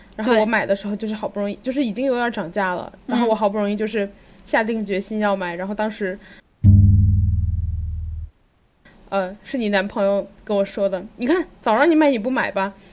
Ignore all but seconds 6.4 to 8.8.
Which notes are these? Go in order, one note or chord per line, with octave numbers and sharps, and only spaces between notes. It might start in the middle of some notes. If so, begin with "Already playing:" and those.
D#1 G2 G#3